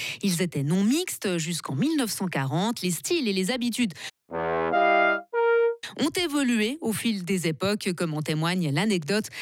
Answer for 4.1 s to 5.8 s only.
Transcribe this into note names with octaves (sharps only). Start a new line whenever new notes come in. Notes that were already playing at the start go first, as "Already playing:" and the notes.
E2
G3 E4 G4 D#5 F5
A#4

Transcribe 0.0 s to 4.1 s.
Ils étaient non mixtes jusqu'en 1940. Les styles et les habitudes